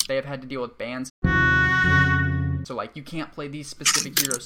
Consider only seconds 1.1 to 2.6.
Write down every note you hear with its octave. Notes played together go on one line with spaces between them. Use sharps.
D#2 C3 F3 F#4
F2 C#3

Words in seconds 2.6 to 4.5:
So like you can't play these specific heroes.